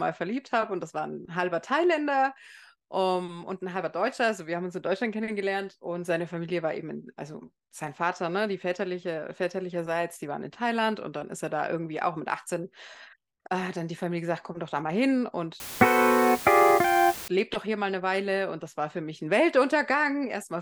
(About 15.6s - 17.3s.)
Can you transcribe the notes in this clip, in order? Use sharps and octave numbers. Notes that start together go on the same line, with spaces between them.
B3 F#4 A4 B4 C5
F4 G4 G#4 D5
F4 G5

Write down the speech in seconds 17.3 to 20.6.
lebt doch hier mal eine Weile. Und das war für mich ein Weltuntergang, erstmal